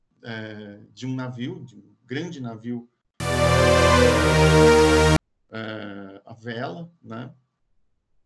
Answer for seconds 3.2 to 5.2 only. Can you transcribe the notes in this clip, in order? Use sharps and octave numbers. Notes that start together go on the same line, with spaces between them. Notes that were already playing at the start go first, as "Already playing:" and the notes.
Already playing: E2 B2 D5
C5
B4
D#2 D#3 A#4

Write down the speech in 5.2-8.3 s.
é, a vela, né?